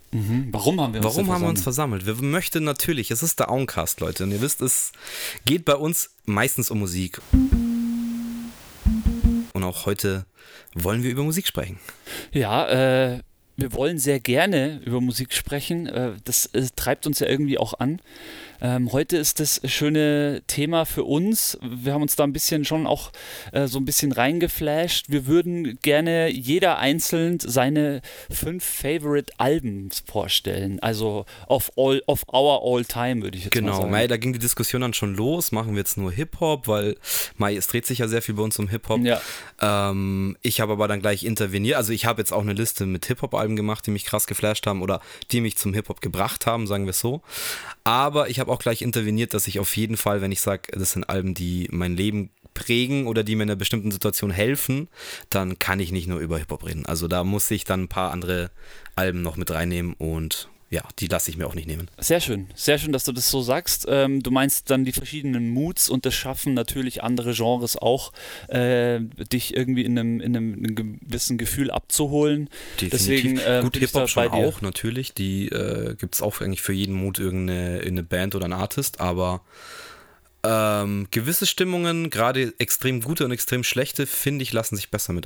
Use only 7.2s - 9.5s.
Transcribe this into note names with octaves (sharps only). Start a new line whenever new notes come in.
C4
A#3
A3
A#3
A#3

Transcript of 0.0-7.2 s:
Mhm. Warum haben wir uns Warum haben wir uns versammelt? Wir möchten natürlich, es ist der Auencast, Leute. Und ihr wisst, es geht bei uns meistens um Musik.